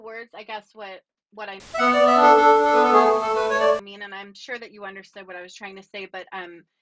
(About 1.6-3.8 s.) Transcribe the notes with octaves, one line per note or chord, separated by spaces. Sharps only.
E5
B3 F#5
B3 D5
E5
D4
A4
D4 A4
D4
A4
B3 B4
A4
A3 G#4
A3
A4
A3 B4
A3 C#5
D5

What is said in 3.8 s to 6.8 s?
mean, and I'm sure that you understood what I was trying to say, but um,